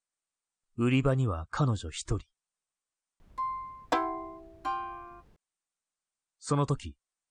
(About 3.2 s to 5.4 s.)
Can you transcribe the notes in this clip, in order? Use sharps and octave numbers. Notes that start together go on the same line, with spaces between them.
C6
E4 G4 F#5 C6
F4 G5 D6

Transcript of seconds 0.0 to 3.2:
売り場には彼女一人。